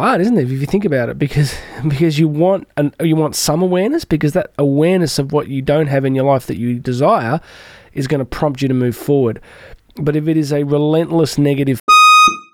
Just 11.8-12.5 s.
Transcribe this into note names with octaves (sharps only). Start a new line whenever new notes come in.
D#6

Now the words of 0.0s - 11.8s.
art, isn't there, if you think about it, because because you want an, you want some awareness, because that awareness of what you don't have in your life that you desire is going to prompt you to move forward. But if it is a relentless negative